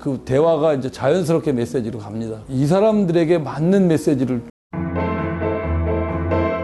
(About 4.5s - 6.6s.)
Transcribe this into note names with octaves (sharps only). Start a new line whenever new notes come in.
F2 E3
A3 E4 A4 C5
F2 E3
A3 E4 A4 C5
E2 E3
A3 E4 A4 C5
F2 E3
A3 E4 A4 C5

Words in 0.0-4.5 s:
그 대화가 이제 자연스럽게 메시지로 갑니다. 이 사람들에게 맞는 메시지를